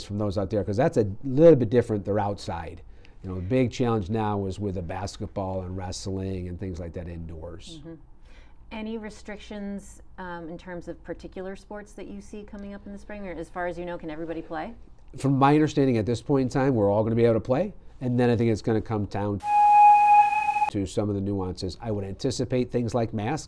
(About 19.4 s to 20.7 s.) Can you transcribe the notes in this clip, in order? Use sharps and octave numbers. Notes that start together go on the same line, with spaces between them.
G#5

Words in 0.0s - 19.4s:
from those out there because that's a little bit different. They're outside. You know, the big challenge now is with the basketball and wrestling and things like that indoors. Any restrictions um, in terms of particular sports that you see coming up in the spring, or as far as you know, can everybody play? From my understanding, at this point in time, we're all going to be able to play. And then I think it's going to come down